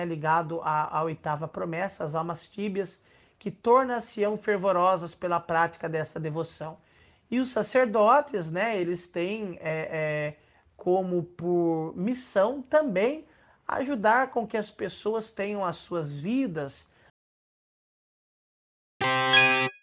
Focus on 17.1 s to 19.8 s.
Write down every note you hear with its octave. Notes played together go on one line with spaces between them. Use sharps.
G4 C5
G#6 D#7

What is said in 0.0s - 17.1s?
ligado à, à oitava promessa, as almas tíbias que tornam-se fervorosas pela prática dessa devoção. E os sacerdotes, né, eles têm é, é, como por missão também ajudar com que as pessoas tenham as suas vidas,